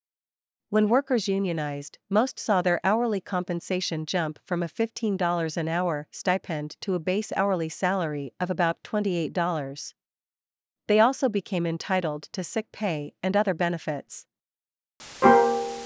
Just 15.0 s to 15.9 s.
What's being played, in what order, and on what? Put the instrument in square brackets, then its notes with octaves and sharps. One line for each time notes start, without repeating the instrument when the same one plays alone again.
[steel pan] A#3 G4 C5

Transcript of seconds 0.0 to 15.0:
When workers unionized, most saw their hourly compensation jump from a $15 an hour stipend to a base hourly salary of about $28. They also became entitled to sick pay and other benefits.